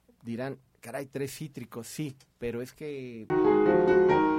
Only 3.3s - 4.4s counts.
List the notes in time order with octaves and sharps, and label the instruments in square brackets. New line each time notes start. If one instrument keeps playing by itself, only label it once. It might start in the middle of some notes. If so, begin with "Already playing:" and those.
Already playing: [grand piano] D#3 F#4
G#3 G#4
F3 F#4
G#3 F#4
D#3 A#4